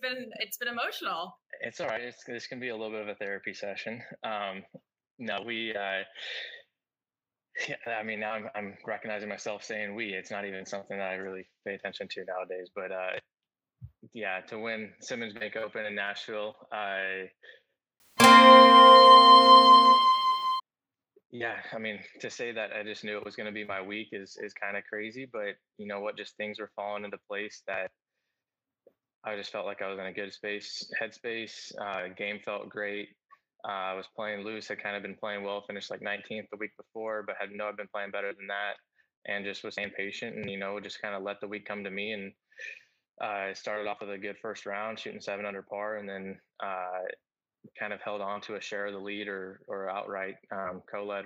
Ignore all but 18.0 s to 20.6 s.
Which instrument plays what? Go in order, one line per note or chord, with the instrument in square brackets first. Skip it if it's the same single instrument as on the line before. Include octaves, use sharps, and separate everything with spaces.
[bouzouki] A#3 C4 [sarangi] C6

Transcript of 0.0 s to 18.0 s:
been it's been emotional. It's all right. It's, this can be a little bit of a therapy session. Um, no, we. Uh, yeah, I mean, now I'm, I'm recognizing myself saying we. It's not even something that I really pay attention to nowadays. But uh, yeah, to win Simmons Bank Open in Nashville, I